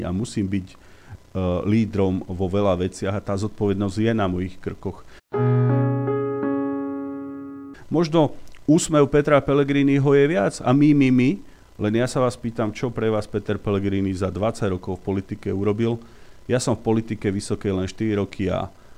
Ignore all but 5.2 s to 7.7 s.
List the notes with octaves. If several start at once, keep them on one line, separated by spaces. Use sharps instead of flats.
B2 G#4
C#4
G#4
C#4